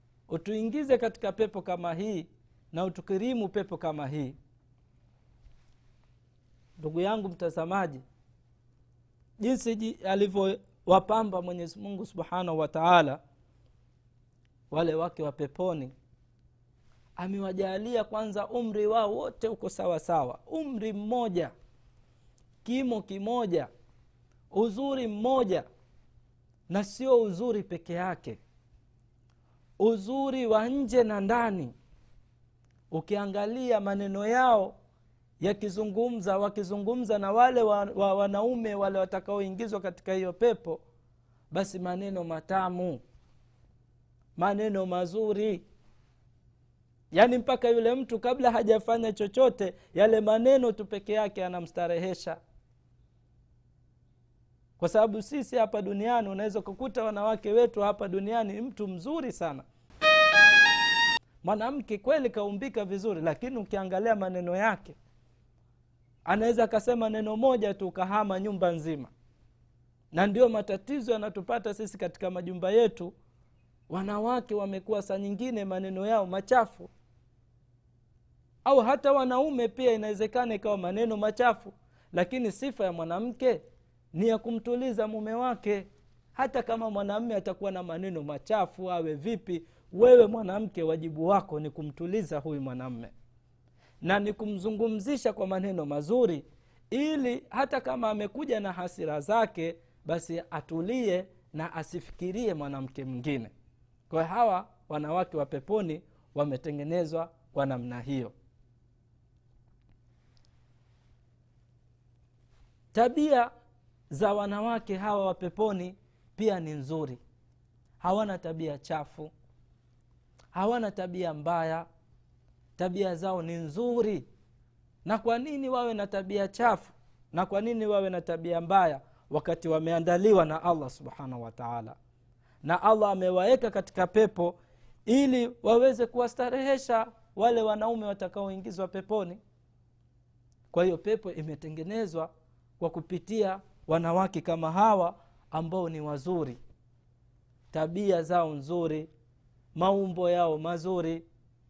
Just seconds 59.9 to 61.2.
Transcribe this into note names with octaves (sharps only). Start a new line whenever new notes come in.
D#5
G#5
A#5